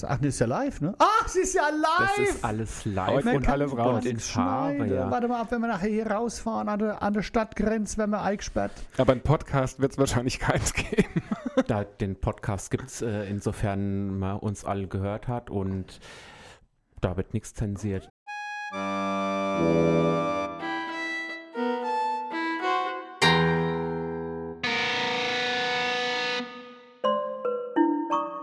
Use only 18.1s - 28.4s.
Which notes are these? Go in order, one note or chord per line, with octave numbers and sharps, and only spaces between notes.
G#5
G2 G3 D6
E2
E4 G5
E5
B3 A#4
A5
E4
F#4 C5
E2 G5 A#5 C6
B3 A#4
C5 D5 C6
B4
D4 E4
D5 A#5 C#6 D#6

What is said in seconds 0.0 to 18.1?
Ach, das ist ja live, ne? Ach, sie ist ja Das live! ist alles live und kann alles raus. Und in Farbe, ja. Warte mal ab, wenn wir nachher hier rausfahren an der, an der Stadtgrenze, werden wir eingesperrt. Aber ein Podcast wird es wahrscheinlich keins geben. Da, den Podcast gibt es, äh, insofern man uns alle gehört hat und da wird nichts zensiert.